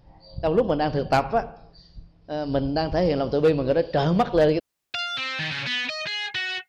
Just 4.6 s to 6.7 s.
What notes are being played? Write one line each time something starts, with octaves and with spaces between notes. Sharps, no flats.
F5
C4
D#3
C#3
B3
D#5
G#4
F#4